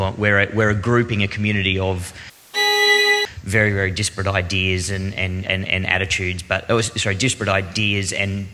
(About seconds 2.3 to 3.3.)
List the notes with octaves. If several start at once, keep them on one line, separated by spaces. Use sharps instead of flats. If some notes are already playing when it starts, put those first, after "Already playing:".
G#4 B6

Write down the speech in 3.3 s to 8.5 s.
very very disparate ideas and, and, and, and attitudes, but oh, sorry, disparate ideas and